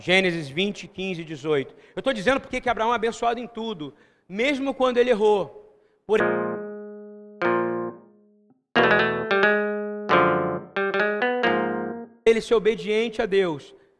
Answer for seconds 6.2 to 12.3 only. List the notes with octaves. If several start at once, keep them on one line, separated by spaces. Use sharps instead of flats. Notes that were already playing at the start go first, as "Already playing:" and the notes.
Already playing: A#2 F3 G#3
A#2 F3
E2 B2 A#3
A3
G#3
A3
G3
G#3
F#2 D3 F3
G3
G3
G#3
B3
G#2 F3 A#3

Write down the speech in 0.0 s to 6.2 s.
Gênesis 20, 15 e 18. Eu estou dizendo porque que Abraão é abençoado em tudo, mesmo quando ele errou, por